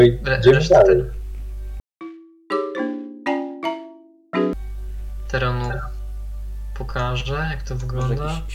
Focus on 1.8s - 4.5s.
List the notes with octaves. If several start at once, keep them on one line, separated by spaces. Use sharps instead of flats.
E4
D#4 G4 G#4 C#5 D6
A#3 D4 E4 C5
C#4 F4 D5 G5 G#5 A#5
E4 E5 A#5
F#3 C4 D4 F#4 G#4 B4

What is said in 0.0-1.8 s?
re- resztę te-